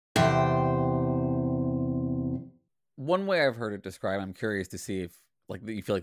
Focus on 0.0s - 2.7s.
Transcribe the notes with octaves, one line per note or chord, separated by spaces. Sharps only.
E2 C3 C5 G5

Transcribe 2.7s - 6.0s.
one way I've heard it described, I'm curious to see if like you feel like